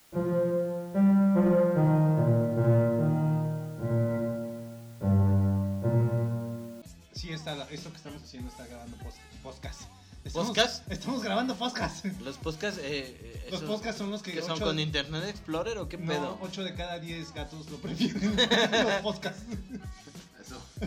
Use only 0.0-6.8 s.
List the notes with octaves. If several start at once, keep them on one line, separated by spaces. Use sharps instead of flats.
F3
G3
F3
D#3
A#2
A#2
D#3
A#2
G2
A#2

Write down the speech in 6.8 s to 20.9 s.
sí, está, esto que estamos haciendo está grabando podcast. Estamos, ¿Podcast? Estamos grabando podcast. Los podcasts, eh, eh, Los podcasts son los que... ¿Que son ocho- con Internet Explorer o qué No, pedo? 8 de cada 10 gatos lo prefieren. los podcasts. Eso.